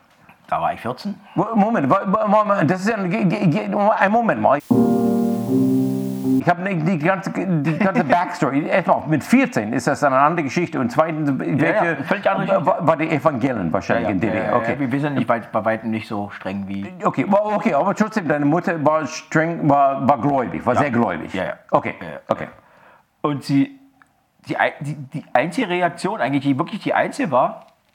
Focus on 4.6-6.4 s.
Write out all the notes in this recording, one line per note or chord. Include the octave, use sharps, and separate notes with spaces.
A#2 G3
C3 G3
C3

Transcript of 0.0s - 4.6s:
da war ich 14. Moment, Moment das ist ja ein Moment mal.